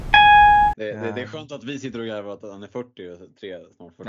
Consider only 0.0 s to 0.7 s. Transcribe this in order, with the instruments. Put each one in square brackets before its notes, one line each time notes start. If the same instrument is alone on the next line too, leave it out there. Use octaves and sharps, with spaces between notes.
[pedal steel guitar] G#5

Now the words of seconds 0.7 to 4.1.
Det, det, det, är skönt att vi sitter och garvar att han är 40 och tre, snart 40.